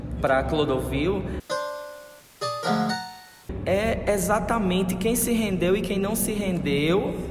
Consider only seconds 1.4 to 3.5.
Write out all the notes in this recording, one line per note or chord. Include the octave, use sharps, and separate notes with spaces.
D4 C5
G#4 D5 A5
D2 G#2 F3 D4 A#4
F#5 A5 A#5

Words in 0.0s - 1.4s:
para Clodovil